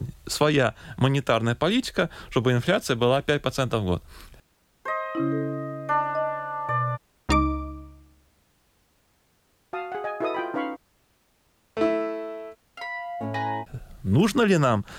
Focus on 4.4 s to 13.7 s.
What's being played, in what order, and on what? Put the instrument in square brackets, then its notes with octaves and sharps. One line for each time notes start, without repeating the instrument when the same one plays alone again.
[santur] C5 D#5
[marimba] C#3 C#4 E4
A4
[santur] D4
[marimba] D#5
[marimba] B2 [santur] D5
[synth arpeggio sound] C#2 D#4 D6
[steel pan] F#4 F5 A5 D#6
G#4 F#5
D#5 G#5
E4 F#4 A4 B4 D#5 D#6
F4 G5 B5
C#4 D#4 B4 F5 B5 C#6
[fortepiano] A3 E4
[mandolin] F5 B5
[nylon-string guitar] A2 A3 C#4
[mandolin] B4 G#5 A#5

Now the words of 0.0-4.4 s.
своя монетарная политика, чтобы инфляция была 5% в год.